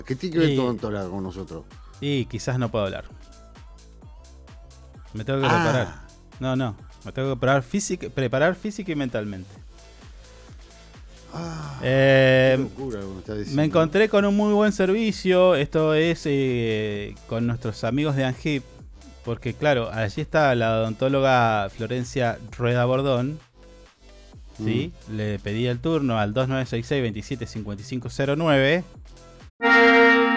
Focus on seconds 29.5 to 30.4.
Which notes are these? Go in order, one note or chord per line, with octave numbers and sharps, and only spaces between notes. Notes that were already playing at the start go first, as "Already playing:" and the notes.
A#3 C4 A#4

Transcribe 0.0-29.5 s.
¿Qué tiene que ver tu odontóloga con nosotros? Y quizás no puedo hablar. Me tengo que Ah. preparar. No, no. Me tengo que preparar física, preparar física y mentalmente. Eh, Qué locura lo que me encontré con un muy buen servicio. Esto es eh, con nuestros amigos de Angip. Porque claro, allí está la odontóloga Florencia Rueda Bordón. ¿sí? Le pedí el turno al 2966-275509.